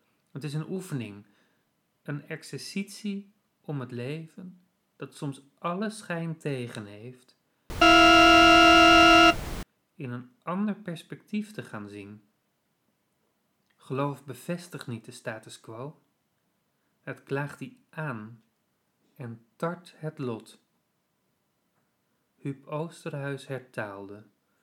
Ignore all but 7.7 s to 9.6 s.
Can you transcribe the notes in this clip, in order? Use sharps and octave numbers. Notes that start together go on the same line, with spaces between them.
E4 F5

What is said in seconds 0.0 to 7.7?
Het is een oefening, een exercitie om het leven, dat soms alle schijn tegen heeft,